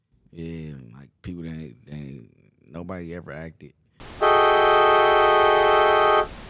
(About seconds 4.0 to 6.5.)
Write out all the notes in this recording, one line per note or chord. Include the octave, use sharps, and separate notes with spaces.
F#4 G#4 A4 D#5 E5 G5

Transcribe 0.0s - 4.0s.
yeah, like people that, that nobody ever acted.